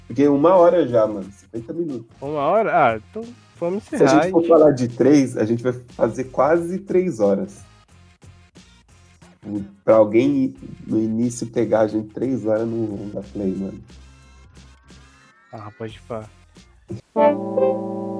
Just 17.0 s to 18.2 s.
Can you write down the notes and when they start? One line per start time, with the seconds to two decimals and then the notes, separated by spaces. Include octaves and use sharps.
17.17 A2 G3 A3 D4
17.56 G4 C5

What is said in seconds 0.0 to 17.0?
Porque uma hora já, mano, 50 minutos. Uma hora? Ah, então vamos encerrar. Se a gente for falar de três, a gente vai fazer quase três horas. Pra alguém no início pegar a gente três horas no da Play, mano. Ah, pode falar.